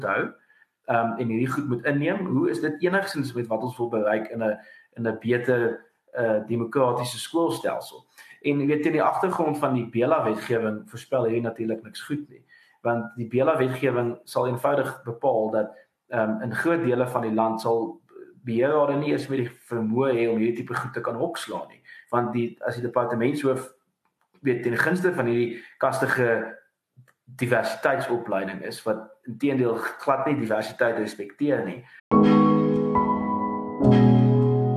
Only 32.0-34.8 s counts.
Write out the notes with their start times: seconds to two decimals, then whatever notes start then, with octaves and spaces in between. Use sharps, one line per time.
32.11 D#3 G#3 B3 C#6
32.95 B5
33.80 B2 G#3 C#4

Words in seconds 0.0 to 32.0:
hou um en hierdie goed moet inneem? Hoe is dit enigsins met wat ons wil bereik in 'n in 'n beter uh demokratiese skoolstelsel? En jy weet in die agtergrond van die Bela wetgewing voorspel hier natuurlik niks goed nie. Want die Bela wetgewing sal eenvoudig bepaal dat um in groot dele van die land sal beheerrade nie eens met die vermoë hê om hierdie tipe goed te kan hokslaan nie. Want die as die departementshoof weet ten gunste van hierdie kastige diversiteitsopleiding is wat intedeel glad nie diversiteit respekteer nie.